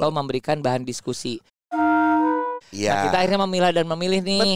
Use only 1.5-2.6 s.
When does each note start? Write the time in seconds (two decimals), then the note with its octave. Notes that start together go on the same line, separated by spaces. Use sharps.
1.72 D#4 F5
2.21 B4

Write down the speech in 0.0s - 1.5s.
atau memberikan bahan diskusi.